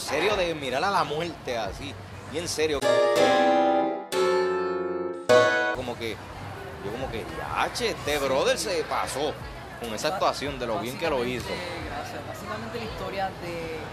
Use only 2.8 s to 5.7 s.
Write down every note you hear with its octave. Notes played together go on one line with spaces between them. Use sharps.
F4 G#4 A#4 B4 D5 D#5
E2 E3 G3 C4 F4 G#4
F#2 F3 A4
E4 A4 B4 C#5 D#5 F#5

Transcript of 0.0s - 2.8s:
serio de mirar a la muerte así, bien serio,